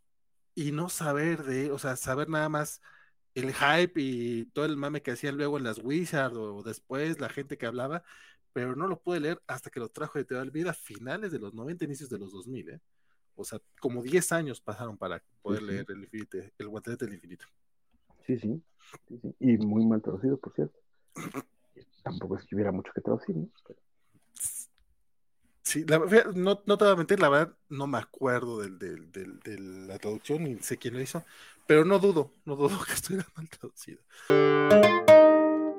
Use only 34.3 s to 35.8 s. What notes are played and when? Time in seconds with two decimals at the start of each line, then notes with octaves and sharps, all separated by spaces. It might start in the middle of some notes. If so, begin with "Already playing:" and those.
Already playing: D3 G4
34.70 G#3
34.83 F4
35.08 D#4